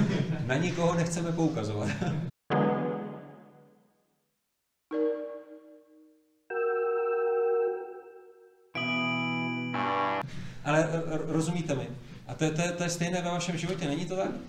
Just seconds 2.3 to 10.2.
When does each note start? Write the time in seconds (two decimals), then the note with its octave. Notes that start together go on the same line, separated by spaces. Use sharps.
2.50 D3 E3 F#3 G#3 B3
4.91 D#4 A#4 D5
6.50 F#4 A#4 G5 E6
8.75 B2 E3 E5 D#6 D7 F#7
9.74 G2 E4 G#5 C#6